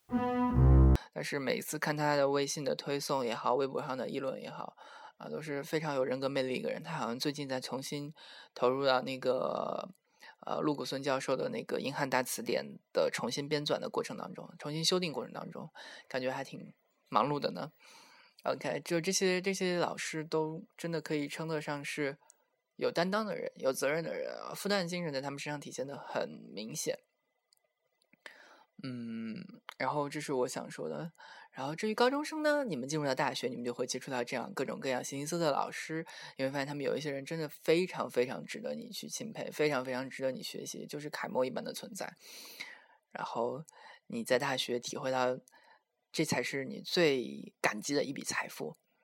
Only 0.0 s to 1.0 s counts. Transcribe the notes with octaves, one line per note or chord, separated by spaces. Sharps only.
B3
C2